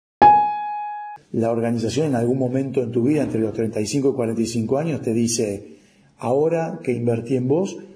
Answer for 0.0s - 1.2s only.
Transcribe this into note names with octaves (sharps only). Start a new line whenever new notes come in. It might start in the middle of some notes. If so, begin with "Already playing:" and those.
G#5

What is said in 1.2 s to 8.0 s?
la organización en algún momento en tu vida, entre los 35 y 45 años, te dice, ahora que invertí en vos,